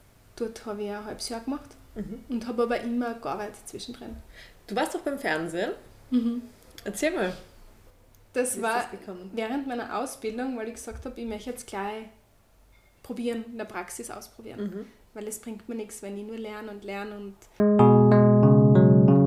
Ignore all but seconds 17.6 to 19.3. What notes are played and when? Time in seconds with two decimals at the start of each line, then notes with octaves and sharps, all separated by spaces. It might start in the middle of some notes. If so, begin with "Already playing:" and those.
Already playing: G#3
17.79 B2 G#4
18.12 G#3
18.43 C#3
18.75 F#3
19.08 C#3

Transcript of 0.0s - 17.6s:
Dort habe ich ein halbes Jahr gemacht Mhm. und habe aber immer gearbeitet zwischendrin. Du warst doch beim Fernsehen. Erzähl mal. Das Wie war das während meiner Ausbildung, weil ich gesagt habe, ich möchte jetzt gleich probieren, in der Praxis ausprobieren. Mhm. Weil es bringt mir nichts, wenn ich nur lerne und lerne und